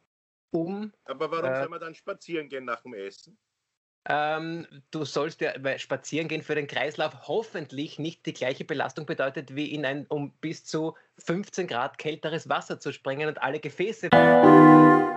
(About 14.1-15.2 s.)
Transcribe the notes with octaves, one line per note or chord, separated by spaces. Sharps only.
E3 B3 D5 F5
D#3 F4 G4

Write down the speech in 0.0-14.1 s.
um. Aber warum äh, soll man dann spazieren gehen nach dem Essen? Ähm, du sollst ja spazieren gehen für den Kreislauf hoffentlich nicht die gleiche Belastung bedeutet, wie in ein um bis zu 15 Grad kälteres Wasser zu springen und alle Gefäße